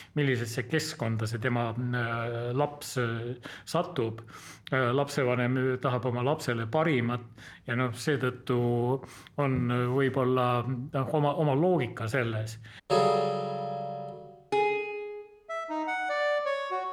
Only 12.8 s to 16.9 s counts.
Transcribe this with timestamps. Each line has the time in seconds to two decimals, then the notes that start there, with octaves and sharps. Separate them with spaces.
12.90 C#3 F#3 G3 G#4 A4
14.52 G#4
15.49 E5
15.69 D#4
15.87 F#5
16.09 D5
16.45 C#5
16.71 F#4